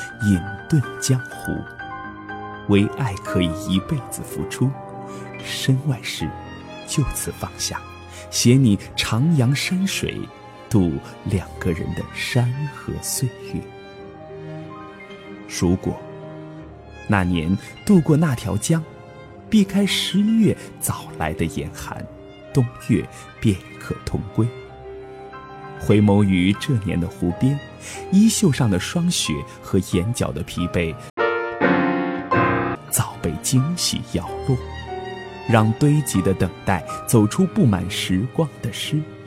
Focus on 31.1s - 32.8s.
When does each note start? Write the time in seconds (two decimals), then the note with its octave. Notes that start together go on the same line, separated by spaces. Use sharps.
31.17 F4 A4 A#4 D5
31.61 D3 F3 F#3 C4 C#4
32.31 B1 F#2 D#3 F4 C5 C6